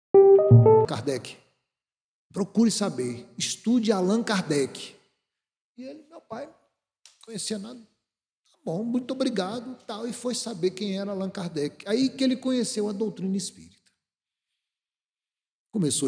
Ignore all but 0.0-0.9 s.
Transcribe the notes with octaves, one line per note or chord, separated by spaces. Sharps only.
G4
D#5
A#2
A4